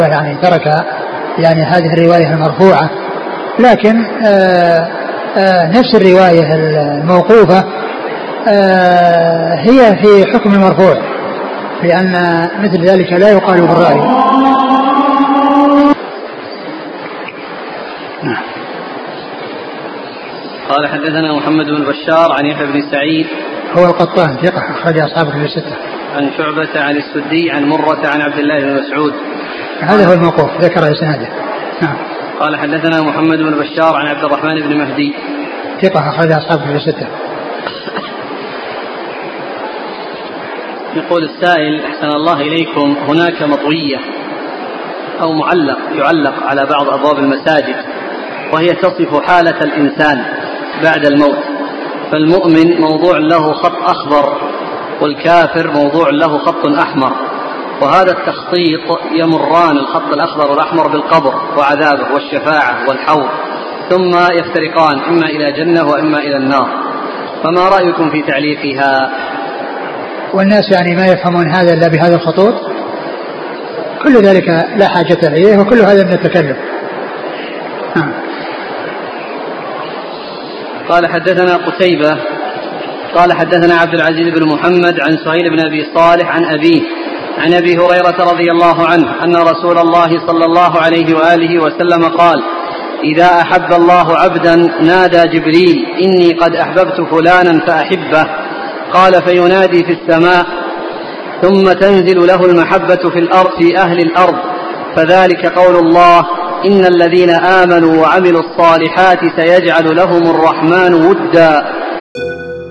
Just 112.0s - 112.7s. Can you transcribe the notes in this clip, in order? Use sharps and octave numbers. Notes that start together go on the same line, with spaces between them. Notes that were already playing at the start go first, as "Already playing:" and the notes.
E2 C3 F3 B4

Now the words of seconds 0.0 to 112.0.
يعني ترك يعني هذه الرواية المرفوعة. لكن آه، نفس الرواية الموقوفة هي في حكم المرفوع لأن مثل ذلك لا يقال بالرأي. قال حدثنا محمد بن بشار عن يحيى بن سعيد هو القطان ثقة أخرج أصحابه في الستة. عن شعبة عن السدي عن مرة عن عبد الله بن مسعود. هذا هو الموقوف ذكر إسناده. نعم. قال حدثنا محمد بن بشار عن عبد الرحمن بن مهدي. ثقة أخرج أصحابه في الستة. يقول السائل أحسن الله إليكم هناك مطوية أو معلق يعلق على بعض أبواب المساجد وهي تصف حالة الإنسان بعد الموت فالمؤمن موضوع له خط أخضر والكافر موضوع له خط أحمر. وهذا التخطيط يمران الخط الأخضر والأحمر بالقبر وعذابه والشفاعة والحوض. ثم يفترقان إما إلى جنة وإما إلى النار. فما رأيكم في تعليقها؟ والناس يعني ما يفهمون هذا إلا بهذا الخطوط. كل ذلك لا حاجة إليه وكل هذا من التكلف نعم قال حدثنا قتيبة قال حدثنا عبد العزيز بن محمد عن سهيل بن أبي صالح عن أبيه عن أبي هريرة رضي الله عنه أن رسول الله صلى الله عليه وآله وسلم قال إذا أحب الله عبدا نادى جبريل إني قد أحببت فلانا فأحبه. قال فينادي في السماء ثم تنزل له المحبة في الأرض في أهل الأرض. فذلك قول الله إن الذين آمنوا وعملوا الصالحات سيجعل لهم الرحمن ودا.